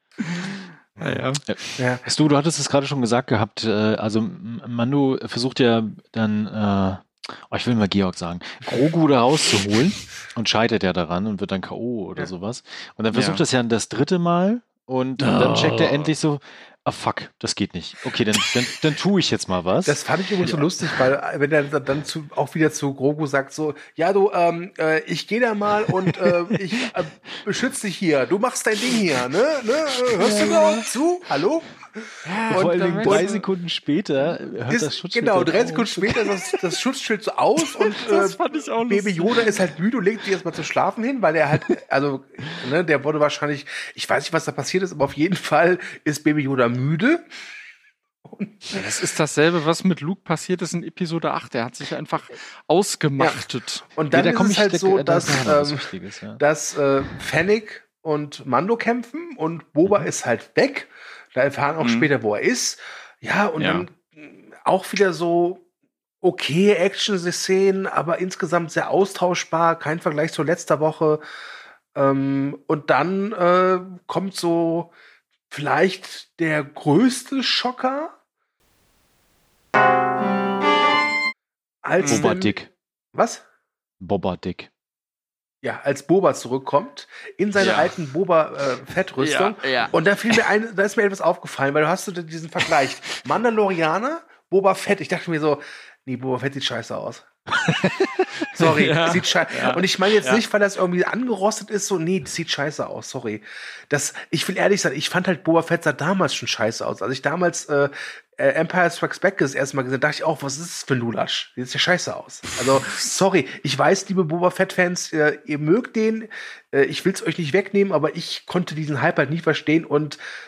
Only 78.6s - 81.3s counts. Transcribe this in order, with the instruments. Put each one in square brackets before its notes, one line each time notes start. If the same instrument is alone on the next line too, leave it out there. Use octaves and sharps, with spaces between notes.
[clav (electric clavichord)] C3 G#3 F#4
[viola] G3
D4 G#4
C6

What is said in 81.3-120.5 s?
als Boba Dick. Was? Boba Dick. Ja, als Boba zurückkommt in seine Ja. alten Boba-Fettrüstung. Ja, ja. Und da fiel mir ein, da ist mir etwas aufgefallen, weil du hast du diesen Vergleich. Mandalorianer, Boba Fett. Ich dachte mir so, nee, Boba Fett sieht scheiße aus. sorry, Ja, sieht scheiße. ja, Und ich meine jetzt ja. nicht, weil das irgendwie angerostet ist, so, nee, das sieht scheiße aus, sorry. Das, ich will ehrlich sein, ich fand halt Boba Fett sah damals schon scheiße aus. Als ich damals äh, äh, Empire Strikes Back das erste Mal gesehen, dachte ich auch, was ist das für ein Lulatsch? Sieht ja scheiße aus. Also, sorry, ich weiß, liebe Boba Fett-Fans, äh, ihr mögt den, äh, ich will's euch nicht wegnehmen, aber ich konnte diesen Hype halt nie verstehen und